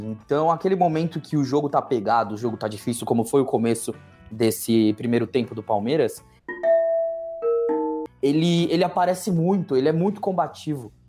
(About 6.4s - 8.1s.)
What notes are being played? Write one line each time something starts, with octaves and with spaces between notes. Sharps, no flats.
F4
E5
A#4
D#4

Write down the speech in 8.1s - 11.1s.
ele, ele aparece muito, ele é muito combativo.